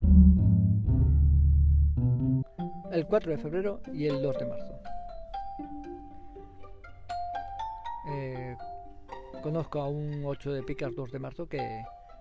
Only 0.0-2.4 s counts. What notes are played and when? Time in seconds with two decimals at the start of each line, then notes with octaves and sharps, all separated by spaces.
0.02 E1 D2 F#3 G3
0.37 F2 G#2 F3
0.84 D#1 A1 C3
0.99 D1 C#3
1.97 B2
2.19 C3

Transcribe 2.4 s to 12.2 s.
el 4 de febrero y el 2 de marzo. Eh, conozco a un 8 de picas 2 de marzo que,